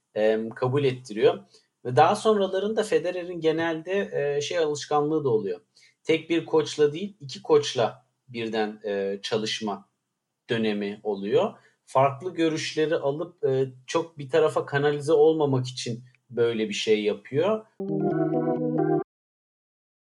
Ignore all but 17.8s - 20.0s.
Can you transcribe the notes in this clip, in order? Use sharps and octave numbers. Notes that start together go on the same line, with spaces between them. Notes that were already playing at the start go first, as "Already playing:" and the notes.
Already playing: G3
D#3
F4
D#3 E4 F#4
B3
D#3
F4 G4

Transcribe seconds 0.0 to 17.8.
e, kabul ettiriyor. Ve daha sonralarında Federer'in genelde e, şey alışkanlığı da oluyor. Tek bir koçla değil iki koçla birden e, çalışma dönemi oluyor. Farklı görüşleri alıp e, çok bir tarafa kanalize olmamak için böyle bir şey yapıyor.